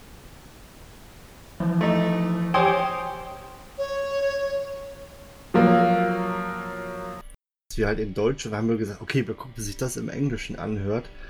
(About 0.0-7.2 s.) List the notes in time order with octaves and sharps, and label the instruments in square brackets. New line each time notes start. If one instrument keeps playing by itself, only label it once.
[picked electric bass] E3 F3
[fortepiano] A3 D#4
[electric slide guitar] G4 C#5 G5 [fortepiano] C5 G#5 D#6
[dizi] C#5
[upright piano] F3 F#3 A#3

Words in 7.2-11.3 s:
dass wir halt in Deutsch und haben wir gesagt, okay, wir gucken, wie sich das im Englischen anhört,